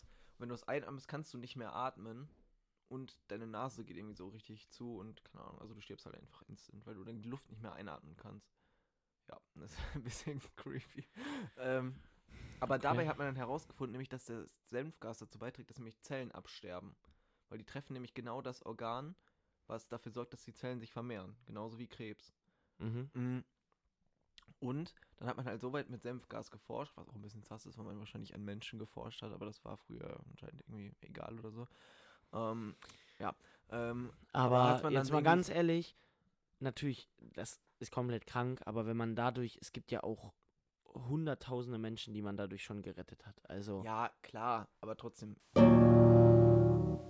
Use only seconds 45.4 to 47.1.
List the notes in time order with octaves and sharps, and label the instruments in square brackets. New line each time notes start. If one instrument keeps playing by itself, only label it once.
[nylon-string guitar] D#2 F#3 D5 [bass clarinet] A#2